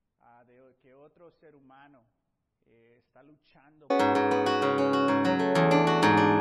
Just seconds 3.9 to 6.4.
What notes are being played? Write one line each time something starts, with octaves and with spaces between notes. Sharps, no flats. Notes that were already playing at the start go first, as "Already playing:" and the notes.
Already playing: B3 C#4 F#4 G#4
G#2
G#2
B3
F#4
C#3
C#4
F#4
G#2
F#3
A3
E2
D4
F#4
G#2
D4